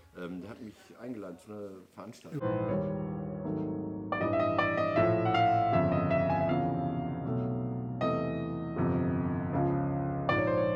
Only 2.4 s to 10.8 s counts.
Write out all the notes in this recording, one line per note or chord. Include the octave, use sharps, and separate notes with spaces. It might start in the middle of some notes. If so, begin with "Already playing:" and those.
Already playing: A#1 G#2 E3 G#3 B4 C5
D#2 D#3 G3 C#5
G#1 G#2 D#3 F#3 A3
D5
A1 G2 E3 D#5
E5
D#5
D5
D#5
A#1 A2 F3 E5
F#5
F5
G1 F2 C#3 E5
D#5
E5
G#5
E5
F1 E2 C#3 F3 F5
B1 B2 F#3 A3
E2 C3 E3 A3 D#5
G1 F2 C3
C#2 C#3 F3
A#1 G#2 F3 D5
C#5
C5
C#5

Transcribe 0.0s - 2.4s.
Ähm, der hat mich eingeladen zu einer Veranstaltung.